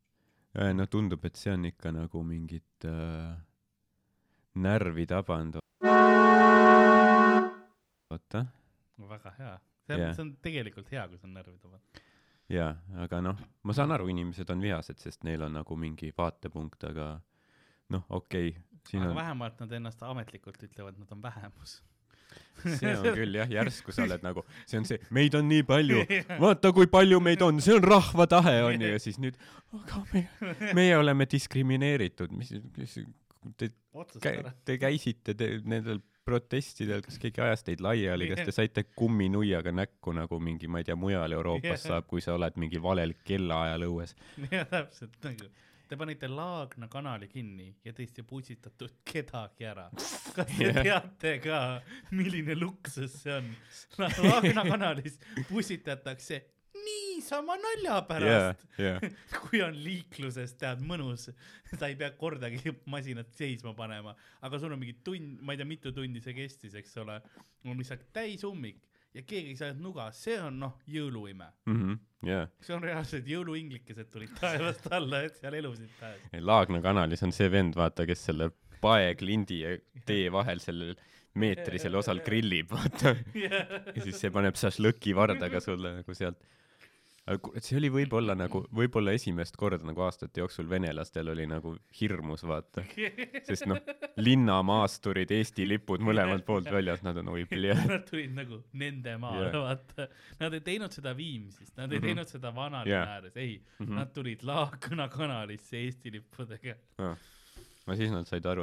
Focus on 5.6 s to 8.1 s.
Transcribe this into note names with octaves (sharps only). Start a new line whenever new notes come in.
G#3 A3 F#4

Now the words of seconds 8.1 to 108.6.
oota väga hea. see on Jaa. see on tegelikult hea, kui see on närvi tabanud. jaa, aga noh, ma saan aru, inimesed on vihased, sest neil on nagu mingi vaatepunkt, aga noh, okei okay,, aga on, vähemalt nad ennast ametlikult ütlevad, nad on vähemus. See on küll jah, järsku sa oled nagu, see on see, meid on nii palju, vaata, kui palju meid on, see on rahva tahe, on ju, ja siis nüüd, aga me, meie oleme diskrimineeritud, mis, mis, te te käisite te, nendel protestidel, kas keegi ajas teid laiali, kas te saite kumminuiaga näkku nagu mingi, ma ei tea, mujal Euroopas saab, kui sa oled mingi valel kellaajal õues. jah, täpselt nagu. Te panite Laagna kanali kinni ja teist ei pussitatud kedagi ära. kas te teate ka, milline luksus see on? Laagna kanalis pussitatakse niisama nalja pärast jah, kui on liikluses, tead, mõnus, sa ei pea kordagi masinat seisma panema, aga sul on mingi tund, ma ei tea, mitu tundi see kestis, eks ole, on lihtsalt täisummik ja keegi ei saa nuga, see on noh, jõuluime. jah. see on reaalselt jõuluinglikesed tulid taevast alla, et seal elusid pääs-. Laagna kanalis on see vend, vaata, kes selle paeklindi ja tee vahel sellel meetrisel osal grillib, vaata. ja siis see paneb šašlõki vardaga sulle nagu sealt. See oli võib-olla nagu, võib-olla esimest korda nagu aastate jooksul venelastel oli nagu hirmus, vaata. sest noh, linnamaasturid, Eesti lipud mõlemalt poolt väljas, nad on oi, Nad tulid nagu nende maale yeah., vaata. Nad ei teinud seda Viimsist, nad ei mm -hmm. teinud seda vanalinna yeah. ääres, ei mm, -hmm. nad tulid Laakna kanalisse Eesti lippudega. no siis nad said aru,